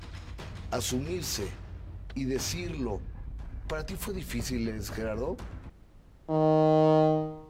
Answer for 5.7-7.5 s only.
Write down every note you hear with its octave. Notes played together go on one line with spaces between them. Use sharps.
D#3